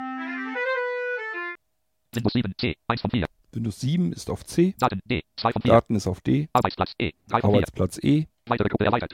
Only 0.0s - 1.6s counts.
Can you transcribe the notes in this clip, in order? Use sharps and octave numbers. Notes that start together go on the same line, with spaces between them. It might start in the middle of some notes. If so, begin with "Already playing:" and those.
Already playing: C4
E4
F4
G4
A4
B4
C5
B4
A4
F4